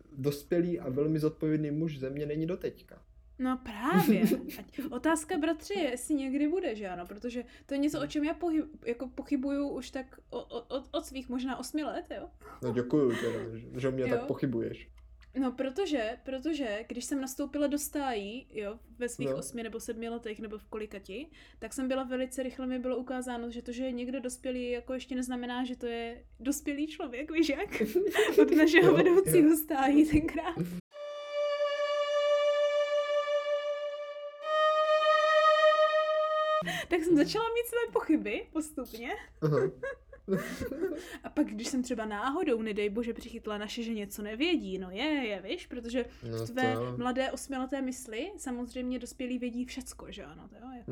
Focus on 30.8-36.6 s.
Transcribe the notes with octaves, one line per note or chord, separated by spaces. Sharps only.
D5
D#5
D#5
D#5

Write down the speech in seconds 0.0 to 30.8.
dospělý a velmi zodpovědný muž země není do teďka. No právě. Ať, otázka, bratři, je, jestli někdy bude, že ano, protože to je něco, o čem já pohyb, jako pochybuju už tak od, od svých možná osmi let, jo. No děkuju teda, že, že mě jo. tak pochybuješ. No, protože, protože, když jsem nastoupila do stájí, jo, ve svých no. osmi nebo sedmi letech, nebo v kolikati, tak jsem byla velice rychle, mi bylo ukázáno, že to, že je někdo dospělý, jako ještě neznamená, že to je dospělý člověk, víš jak? Od našeho jo, vedoucího jo. stájí tenkrát.